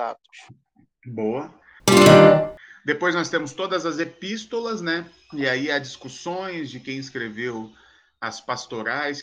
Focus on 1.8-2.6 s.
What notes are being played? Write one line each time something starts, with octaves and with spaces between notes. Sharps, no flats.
D#3 E3 G3 D4 F4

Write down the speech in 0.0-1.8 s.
Atos. Boa.